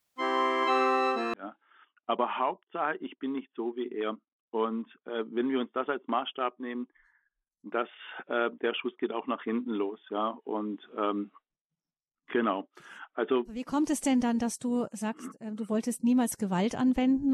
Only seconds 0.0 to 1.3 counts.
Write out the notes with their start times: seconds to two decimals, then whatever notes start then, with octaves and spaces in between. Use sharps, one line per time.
0.18 C4 E4 G4 C6
0.66 C4 G4 E6
1.15 A#3 F4 E6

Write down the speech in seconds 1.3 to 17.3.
Ja. Aber Hauptsache, ich bin nicht so wie er. Und äh, wenn wir uns das als Maßstab nehmen, das, äh, der Schuss geht auch nach hinten los, ja. Und ähm, Genau. Also wie kommt es denn dann, dass du sagst, äh, du wolltest niemals Gewalt anwenden